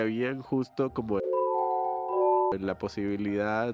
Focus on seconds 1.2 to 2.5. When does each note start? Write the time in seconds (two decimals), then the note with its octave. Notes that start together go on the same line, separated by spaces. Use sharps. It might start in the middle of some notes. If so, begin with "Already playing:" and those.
Already playing: F#4 A4 C5
1.33 B5
1.46 A5
1.54 F#5
1.58 G5
1.71 F#5
1.84 G5
1.96 G5
2.09 F#4 B4 D5 B5
2.21 A5
2.32 B5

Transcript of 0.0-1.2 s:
habían justo como